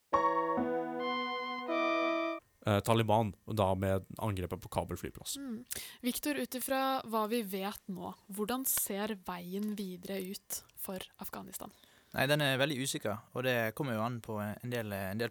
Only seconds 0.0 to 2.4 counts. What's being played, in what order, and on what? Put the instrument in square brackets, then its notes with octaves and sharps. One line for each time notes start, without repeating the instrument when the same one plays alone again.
[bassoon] E3 [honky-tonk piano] C#5 A#5 C#6
[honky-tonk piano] B3
[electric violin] C6
[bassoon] E4 [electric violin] D#5 D6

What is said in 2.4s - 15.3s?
eh, Taliban, og da med angrepet på Kabul flyplass. Mm. Victor, ut ifra hva vi vet nå, hvordan ser veien videre ut for Afghanistan? Nei, den er veldig usikker, og det kommer jo an på en del, en del